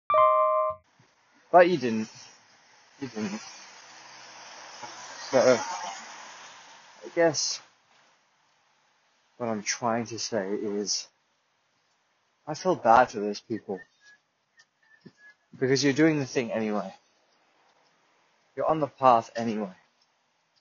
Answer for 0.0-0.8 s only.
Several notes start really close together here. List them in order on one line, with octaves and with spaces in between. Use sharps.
D6 D#5 C6